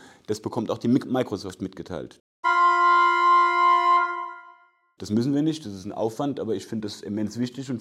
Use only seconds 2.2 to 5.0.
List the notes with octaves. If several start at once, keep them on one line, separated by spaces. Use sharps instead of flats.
F4 B5 C6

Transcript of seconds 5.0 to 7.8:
Das müssen wir nicht, das ist ein Aufwand, aber ich finde das immens wichtig und